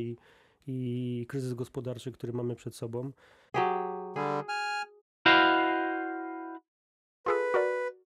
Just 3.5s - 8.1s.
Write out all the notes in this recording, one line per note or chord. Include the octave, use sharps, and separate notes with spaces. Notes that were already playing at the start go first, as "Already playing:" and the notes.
F#3 G4 G#4
D3 G3 G#4
G#5 F6
E4 F#4 C5 D#5 F5
F4 G#4 A4 B4
F#4 A#4 D5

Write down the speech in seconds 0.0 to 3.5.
i, i kryzys gospodarczy, który mamy przed sobą.